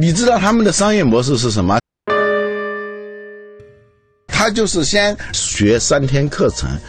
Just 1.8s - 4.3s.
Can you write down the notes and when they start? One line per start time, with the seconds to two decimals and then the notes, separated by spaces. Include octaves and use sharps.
2.07 G#3 D5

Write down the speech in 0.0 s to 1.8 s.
你知道他们的商业模式是什么？